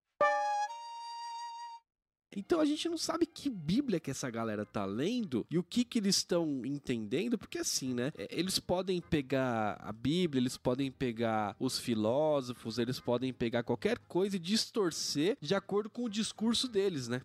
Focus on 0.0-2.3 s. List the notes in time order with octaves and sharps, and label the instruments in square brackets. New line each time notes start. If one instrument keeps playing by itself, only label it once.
[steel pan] D5 [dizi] G#5
[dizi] A#5